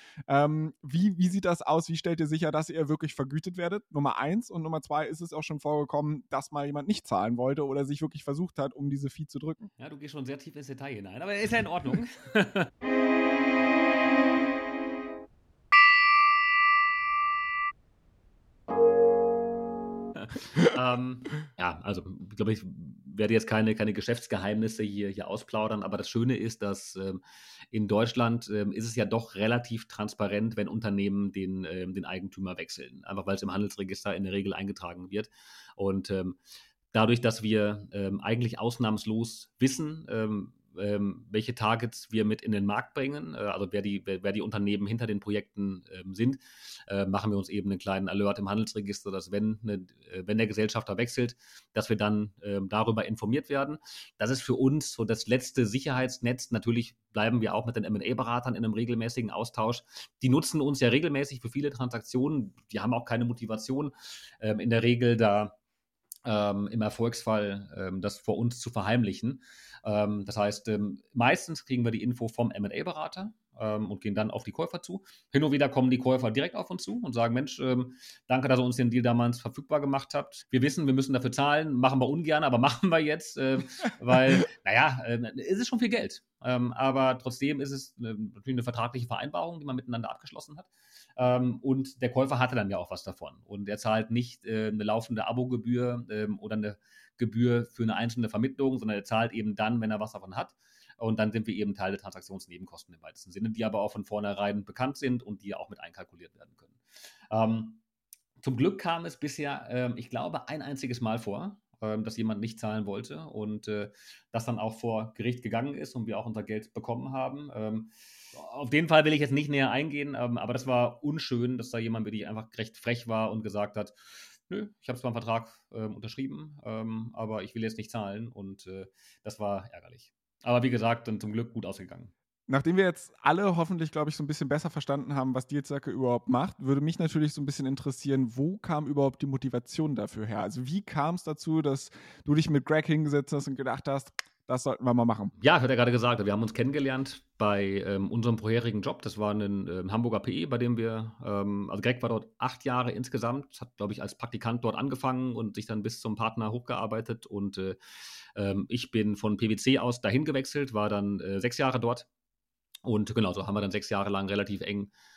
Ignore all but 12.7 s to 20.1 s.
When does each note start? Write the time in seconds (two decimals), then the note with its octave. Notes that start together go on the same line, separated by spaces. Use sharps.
12.84 C4 C#4 E4 G#4 D#5
15.72 D6 B6 C7 D7 E7 F7
18.68 F#2 A#3 G#4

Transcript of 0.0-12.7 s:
Ähm, wie, wie sieht das aus? Wie stellt ihr sicher, dass ihr wirklich vergütet werdet? Nummer eins. Und Nummer zwei, ist es auch schon vorgekommen, dass mal jemand nicht zahlen wollte oder sich wirklich versucht hat, um diese Fee zu drücken? Ja, du gehst schon sehr tief ins Detail hinein, aber ist ja in Ordnung.